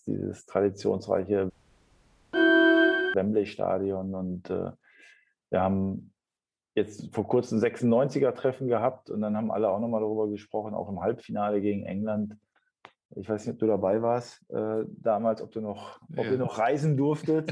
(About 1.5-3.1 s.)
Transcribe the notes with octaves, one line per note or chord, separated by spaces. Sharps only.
E4 F#4 G6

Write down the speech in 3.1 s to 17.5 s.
Wembley-Stadion. Und äh, wir haben jetzt vor kurzem 96er-Treffen gehabt und dann haben alle auch nochmal darüber gesprochen, auch im Halbfinale gegen England Ich weiß nicht, ob du dabei warst äh, damals, ob du noch, ob ja. ihr noch reisen durftet,